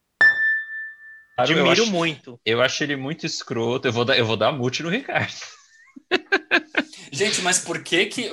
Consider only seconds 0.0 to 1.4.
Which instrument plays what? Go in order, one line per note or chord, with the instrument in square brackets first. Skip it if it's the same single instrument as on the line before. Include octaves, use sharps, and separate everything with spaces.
[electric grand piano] A6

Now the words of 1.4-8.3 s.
eu Admiro acho, muito. eu acho ele muito escroto. Eu vou dar, eu vou dar mute no Ricardo. Gente, mas por que que.